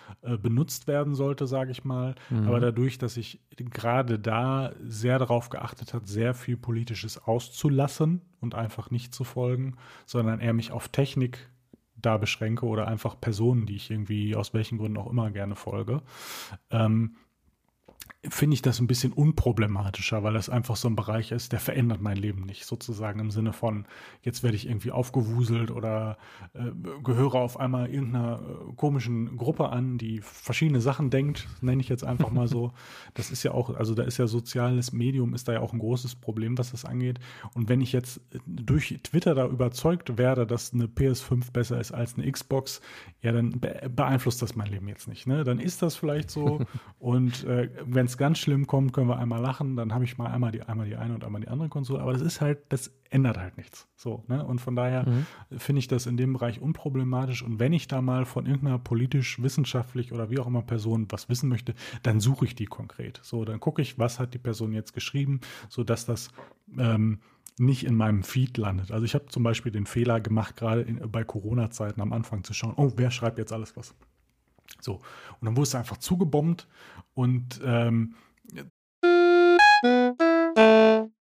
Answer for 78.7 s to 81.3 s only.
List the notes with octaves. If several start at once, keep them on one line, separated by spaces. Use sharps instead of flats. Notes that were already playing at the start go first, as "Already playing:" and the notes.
F4
G#5
B3
E4
A3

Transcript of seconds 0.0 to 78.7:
äh, benutzt werden sollte, sage ich mal. Mhm. Aber dadurch, dass ich gerade da sehr darauf geachtet hat, sehr viel Politisches auszulassen und einfach nicht zu folgen, sondern eher mich auf Technik da beschränke oder einfach Personen, die ich irgendwie aus welchen Gründen auch immer gerne folge, ähm, finde ich das ein bisschen unproblematischer, weil das einfach so ein Bereich ist, der verändert mein Leben nicht, sozusagen im Sinne von, jetzt werde ich irgendwie aufgewuselt oder äh, gehöre auf einmal irgendeiner äh, komischen Gruppe an, die verschiedene Sachen denkt, nenne ich jetzt einfach mal so. Das ist ja auch, also da ist ja soziales Medium, ist da ja auch ein großes Problem, was das angeht. Und wenn ich jetzt durch Twitter da überzeugt werde, dass eine PS5 besser ist als eine Xbox, ja, dann beeinflusst das mein Leben jetzt nicht. Ne? Dann ist das vielleicht so und äh, wenn es ganz schlimm kommt, können wir einmal lachen, dann habe ich mal einmal die, einmal die eine und einmal die andere Konsole. Aber das ist halt, das ändert halt nichts. So, ne? Und von daher mhm. finde ich das in dem Bereich unproblematisch. Und wenn ich da mal von irgendeiner politisch, wissenschaftlich oder wie auch immer Person was wissen möchte, dann suche ich die konkret. So, dann gucke ich, was hat die Person jetzt geschrieben, so dass das ähm, nicht in meinem Feed landet. Also ich habe zum Beispiel den Fehler gemacht, gerade bei Corona-Zeiten am Anfang zu schauen, oh, wer schreibt jetzt alles was? So. Und dann wurde es einfach zugebombt und ähm,